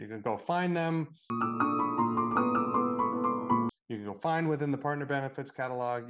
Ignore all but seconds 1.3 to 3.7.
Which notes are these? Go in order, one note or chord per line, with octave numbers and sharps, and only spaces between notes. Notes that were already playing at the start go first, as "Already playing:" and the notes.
Already playing: A#2 C#6 D#6
D6 E6
D4 C#6 D#6
B5 C#6
A#2 A#5 C6
C6 D6
D6
B3 C#6 D#6
D6 E6
B3 C6 D6
B5 C#6
B3
C6 D6
A#2 B5 C#6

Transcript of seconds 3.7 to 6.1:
You can go find within the partner benefits catalog.